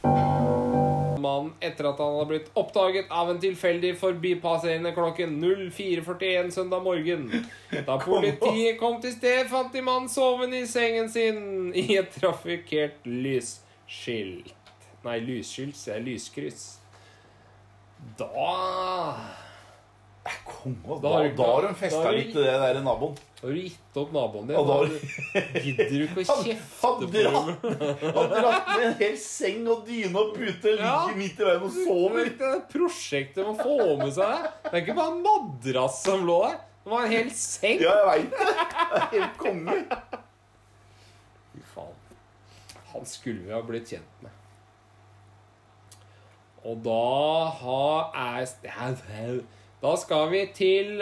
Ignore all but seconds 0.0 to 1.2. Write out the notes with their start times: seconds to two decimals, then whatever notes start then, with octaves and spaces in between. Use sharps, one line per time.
0.04 G1 G5
0.39 B3
0.73 G1 G5